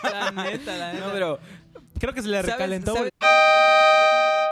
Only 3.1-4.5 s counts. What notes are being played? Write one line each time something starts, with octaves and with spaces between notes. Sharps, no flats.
D#5 G5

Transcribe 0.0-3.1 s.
La neta, la neta. No, pero Creo que se le ¿Sabes- recalentó sabes?